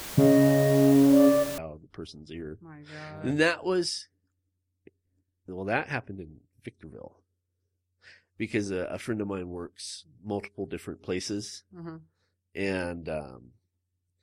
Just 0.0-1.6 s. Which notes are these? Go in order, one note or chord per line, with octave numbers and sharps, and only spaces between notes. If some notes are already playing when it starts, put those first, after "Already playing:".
C#3 D#5
D5